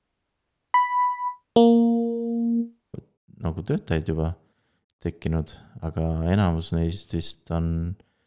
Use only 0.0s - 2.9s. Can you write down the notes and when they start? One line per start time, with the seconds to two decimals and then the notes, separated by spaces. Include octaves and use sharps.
0.74 B5
1.56 A#3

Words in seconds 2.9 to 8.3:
nagu töötajaid juba tekkinud, aga enamus neist vist on,